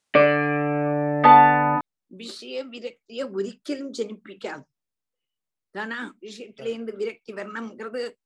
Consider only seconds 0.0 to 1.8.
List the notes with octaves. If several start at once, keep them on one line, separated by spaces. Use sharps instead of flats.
D3 D5
B3 A5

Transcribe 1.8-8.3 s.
விஷய விரக்திய ஒரிக்கலும் ஜனிப்பிக்காது தானா விஷயத்துல இருந்து விரக்தி வரணுங்கிறது